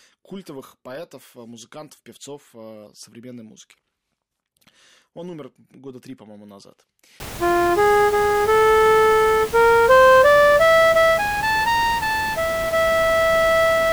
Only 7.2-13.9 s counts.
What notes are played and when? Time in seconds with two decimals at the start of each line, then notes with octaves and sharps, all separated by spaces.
7.41 F4
7.77 G#4
8.12 G#4
8.47 A4
9.54 A#4
9.89 C5
10.24 D5
10.60 E5
10.95 E5
11.19 G#5
11.43 A5
11.66 A#5
12.02 A5
12.37 E5
12.72 E5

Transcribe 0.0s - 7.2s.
культовых поэтов, музыкантов, певцов современной музыки. Он умер года три, по-моему, назад.